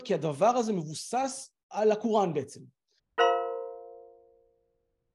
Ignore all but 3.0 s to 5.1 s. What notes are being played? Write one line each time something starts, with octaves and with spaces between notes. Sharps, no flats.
F4 A#4 C5 F5 A#5 C6